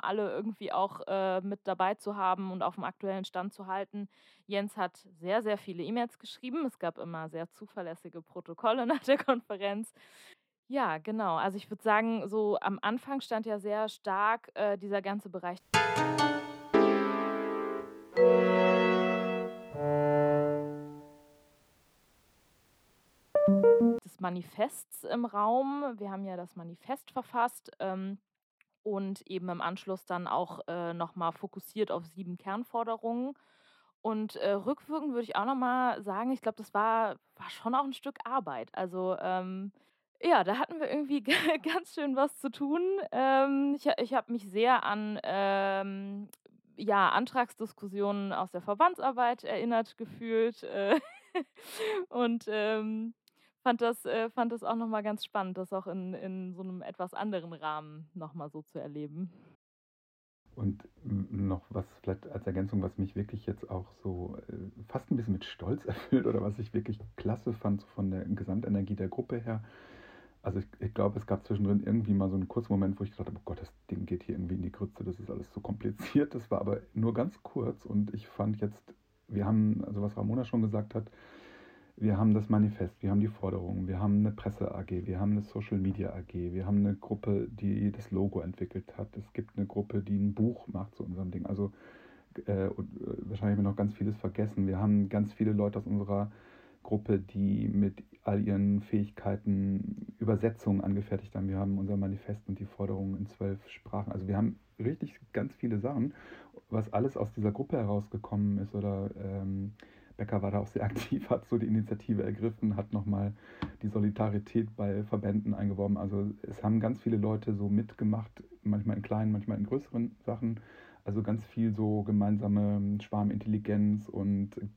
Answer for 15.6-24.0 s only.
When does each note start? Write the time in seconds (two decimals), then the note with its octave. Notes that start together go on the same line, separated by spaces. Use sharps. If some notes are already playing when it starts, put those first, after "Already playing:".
15.74 G#4 A4 B4 E5 F5
15.96 C3 D#4
16.18 D4 F#5
16.74 G#3 C4 C#4 E4 G4 A4
18.17 F#3 A#3 B4 E5
19.76 D3
23.35 D5
23.48 G3
23.64 A#4
23.81 A#3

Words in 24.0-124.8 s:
des Manifests im Raum. Wir haben ja das Manifest verfasst. Ähm, und eben im Anschluss dann auch äh, nochmal fokussiert auf sieben Kernforderungen. Und äh, rückwirkend würde ich auch nochmal sagen, ich glaube, das war, war schon auch ein Stück Arbeit. Also ähm, ja, da hatten wir irgendwie ganz schön was zu tun. Ähm, ich ich habe mich sehr an ähm, ja, Antragsdiskussionen aus der Verbandsarbeit erinnert gefühlt. Äh, und ähm, fand das, äh, fand das auch nochmal ganz spannend, das auch in, in so einem etwas anderen Rahmen nochmal so zu erleben. Und noch was vielleicht als Ergänzung, was mich wirklich jetzt auch so äh, fast ein bisschen mit Stolz erfüllt oder was ich wirklich klasse fand so von der Gesamtenergie der Gruppe her. Also ich, ich glaube, es gab zwischendrin irgendwie mal so einen kurzen Moment, wo ich dachte, oh Gott, das Ding geht hier irgendwie in die Grütze, das ist alles so kompliziert. Das war aber nur ganz kurz und ich fand jetzt, wir haben, also was Ramona schon gesagt hat, wir haben das Manifest, wir haben die Forderungen, wir haben eine Presse AG, wir haben eine Social Media AG, wir haben eine Gruppe, die das Logo entwickelt hat. Es gibt eine Gruppe, die ein Buch macht zu unserem Ding. Also äh, und, äh, wahrscheinlich haben wir noch ganz vieles vergessen. Wir haben ganz viele Leute aus unserer Gruppe, die mit all ihren Fähigkeiten Übersetzungen angefertigt haben. Wir haben unser Manifest und die Forderungen in zwölf Sprachen. Also wir haben richtig ganz viele Sachen, was alles aus dieser Gruppe herausgekommen ist oder ähm, Becker war da auch sehr aktiv, hat so die Initiative ergriffen, hat nochmal die Solidarität bei Verbänden eingeworben. Also es haben ganz viele Leute so mitgemacht, manchmal in kleinen, manchmal in größeren Sachen. Also ganz viel so gemeinsame Schwarmintelligenz und